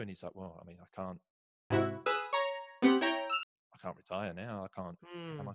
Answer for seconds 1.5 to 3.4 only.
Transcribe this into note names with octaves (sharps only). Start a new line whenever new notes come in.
G#2 C3 E4 F#4
G#4 B4 D#6 E6
C#5 A#5
B3 C4 G4 F#5
E4 C#5 G5 A#5
E6 F6